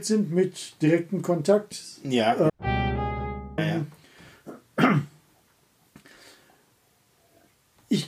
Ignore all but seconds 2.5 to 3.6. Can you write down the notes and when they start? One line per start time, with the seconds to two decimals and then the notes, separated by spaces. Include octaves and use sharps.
2.61 C#2 B2 G3 G4
2.97 G#4